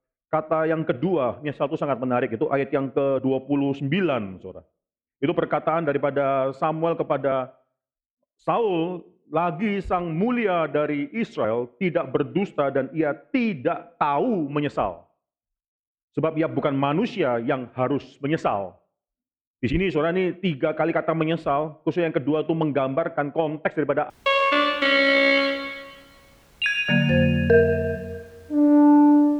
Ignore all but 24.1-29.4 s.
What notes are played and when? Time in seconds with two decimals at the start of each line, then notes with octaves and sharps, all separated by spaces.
24.26 C#5
24.52 D4
24.82 C#4
26.62 G#6 D#7 F7
26.89 D3 F#3 A#3
27.09 F2 C5 A6
27.50 A#4
28.52 D4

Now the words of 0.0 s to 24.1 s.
kata yang kedua, menyesal itu sangat menarik, itu ayat yang ke-29, saudara. Itu perkataan daripada Samuel kepada Saul, lagi sang mulia dari Israel tidak berdusta dan ia tidak tahu menyesal. Sebab ia bukan manusia yang harus menyesal. Di sini saudara ini tiga kali kata menyesal, khusus yang kedua itu menggambarkan konteks daripada